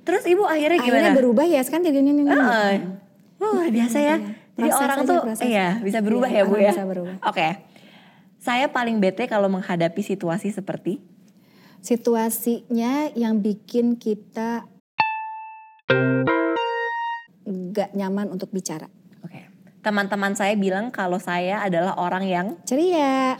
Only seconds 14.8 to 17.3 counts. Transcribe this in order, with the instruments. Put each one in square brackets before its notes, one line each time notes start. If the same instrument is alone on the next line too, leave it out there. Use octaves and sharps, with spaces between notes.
[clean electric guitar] A5
[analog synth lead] C3 [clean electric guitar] A#4 C5
[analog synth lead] E4 [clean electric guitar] A#4 C5
[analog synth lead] A#5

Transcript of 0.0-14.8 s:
Terus ibu akhirnya gimana? Akhirnya berubah ya. Sekarang jadi ini. Wah, biasa ya. Jadi Proses orang aja, tuh iya bisa berubah Iya, ya bu orang ya. bisa berubah. Oke. Saya paling bete kalau menghadapi situasi seperti Situasinya yang bikin kita